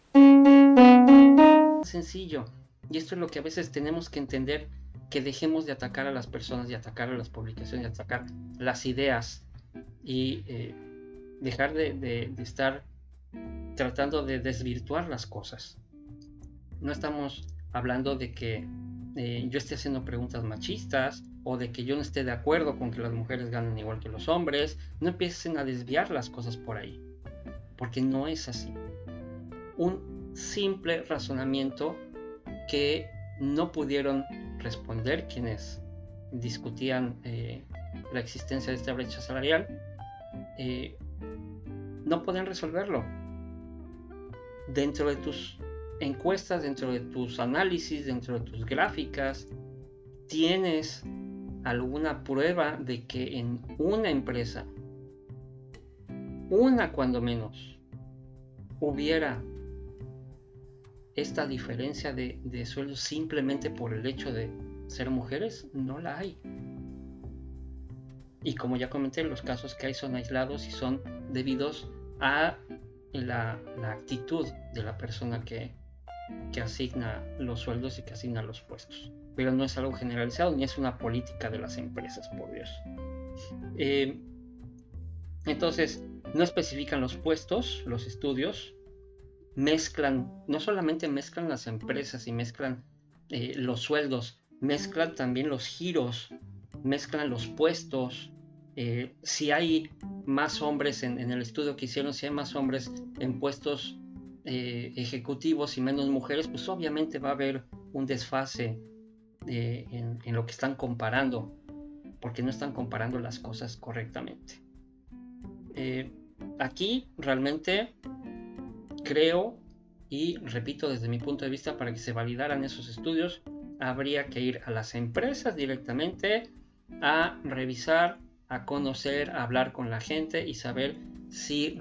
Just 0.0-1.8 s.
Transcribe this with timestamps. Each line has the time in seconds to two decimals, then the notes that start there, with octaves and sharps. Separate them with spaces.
0.15 C#4
0.45 C#4
0.77 B3
1.08 C#4
1.38 D#4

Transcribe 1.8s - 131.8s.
sencillo. Y esto es lo que a veces tenemos que entender, que dejemos de atacar a las personas y atacar a las publicaciones y atacar las ideas y eh, dejar de, estar tratando de desvirtuar las cosas. No estamos hablando de que eh, yo esté haciendo preguntas machistas o de que yo no esté de acuerdo con que las mujeres ganen igual que los hombres. No empiecen a desviar las cosas por ahí porque no es así. Un simple razonamiento que no pudieron responder quienes discutían eh, la existencia de esta brecha salarial, eh, no pueden resolverlo. Dentro de tus encuestas, dentro de tus análisis, dentro de tus gráficas, tienes alguna prueba de que en una empresa una cuando menos, hubiera esta diferencia de, de sueldo simplemente por el hecho de ser mujeres, no la hay. Y como ya comenté, los casos que hay son aislados y son debidos a la, actitud de la persona que, asigna los sueldos y que asigna los puestos. Pero no es algo generalizado ni es una política de las empresas, por Dios. Eh, entonces, no especifican los puestos, los estudios, mezclan, no solamente mezclan las empresas y mezclan eh, los sueldos, mezclan también los giros, mezclan los puestos. Eh, si hay más hombres en, el estudio que hicieron, si hay más hombres en puestos eh, ejecutivos y menos mujeres, pues obviamente va a haber un desfase en, lo que están comparando, porque no están comparando las cosas correctamente. Aquí realmente creo y repito desde mi punto de vista para que se validaran esos estudios habría que ir a las empresas directamente a revisar, a conocer, a hablar con la gente y saber si